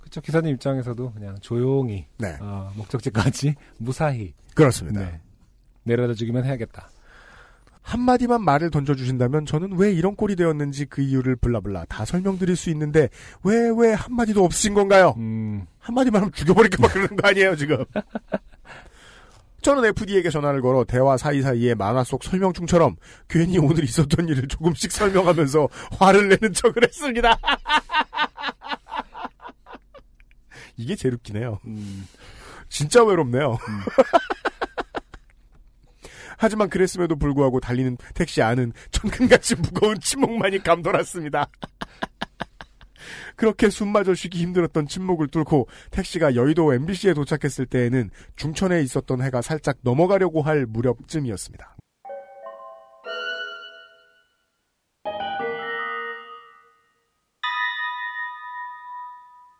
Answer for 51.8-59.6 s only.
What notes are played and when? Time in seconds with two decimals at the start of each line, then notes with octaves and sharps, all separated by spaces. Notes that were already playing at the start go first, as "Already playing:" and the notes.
52.05 C#5 G5
52.43 E5 C6
53.05 G#4 B4 E5 F6 F#6
55.05 D#5 G#5 G7
55.20 G5 F#6 F#7
55.39 A#3 D6 B6 C7
55.59 E6 A#6
55.79 D#6
57.43 B5 D#6 A6 A#6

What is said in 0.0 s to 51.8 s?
그쵸. 기사님 입장에서도 그냥 조용히, 네, 어, 목적지까지 무사히, 그렇습니다. 네. 내려다 주기만 해야겠다. 한마디만 말을 던져주신다면 저는 왜 이런 꼴이 되었는지 그 이유를 블라블라 다 설명드릴 수 있는데 왜 왜 한마디도 없으신 건가요? 음, 한마디만 하면 죽여버릴까 봐 그러는 거 아니에요 지금. 저는 FD에게 전화를 걸어 대화 사이사이에 만화 속 설명충처럼 괜히 오늘 있었던 일을 조금씩 설명하면서 화를 내는 척을 했습니다. 이게 제일 웃기네요. 음, 진짜 외롭네요. 하지만 그랬음에도 불구하고 달리는 택시 안은 천근같이 무거운 침묵만이 감돌았습니다. 그렇게 숨마저 쉬기 힘들었던 침묵을 뚫고 택시가 여의도 MBC에 도착했을 때에는 중천에 있었던 해가 살짝 넘어가려고 할 무렵쯤이었습니다.